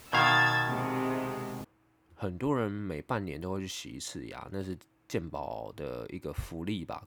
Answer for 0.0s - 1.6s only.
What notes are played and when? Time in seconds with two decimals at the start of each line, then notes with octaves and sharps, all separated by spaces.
0.13 B2 D#3 F5 E6 G#6 A6
0.68 C3 G#3